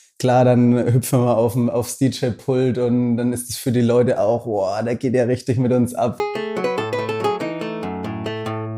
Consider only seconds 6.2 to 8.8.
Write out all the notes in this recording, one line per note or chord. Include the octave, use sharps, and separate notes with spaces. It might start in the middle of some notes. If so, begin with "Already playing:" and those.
Already playing: G#4
A3
F#3
B4
A2 A4
B4
A3
A4
F#3 G#4
E3 D#4
A3
F#2
A2
A3
A2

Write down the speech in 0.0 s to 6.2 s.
klar, dann hüpfen wir auf aufs DJ-Pult und dann ist es für die Leute auch, boah, der geht ja richtig mit uns ab.